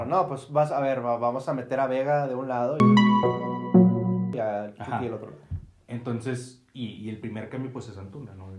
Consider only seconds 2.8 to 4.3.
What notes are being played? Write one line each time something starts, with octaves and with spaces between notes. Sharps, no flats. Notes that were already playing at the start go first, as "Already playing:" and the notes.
Already playing: B2 G#3 C#6
B5
B2 F#3
A#2 F#3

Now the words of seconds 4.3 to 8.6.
y a. Chucky del otro lado. Entonces, y, y el primer cambio pues es Antuna, ¿no?